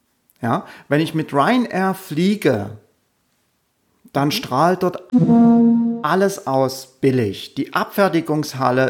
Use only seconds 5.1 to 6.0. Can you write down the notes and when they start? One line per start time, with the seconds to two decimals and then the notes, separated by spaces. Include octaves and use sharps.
5.13 B3
5.19 E3
5.26 A#3